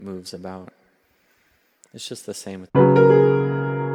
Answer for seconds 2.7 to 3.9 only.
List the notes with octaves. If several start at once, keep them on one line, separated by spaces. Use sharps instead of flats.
C#3 F#3 B4
A#4
G#4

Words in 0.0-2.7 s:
moves about. It's just the same with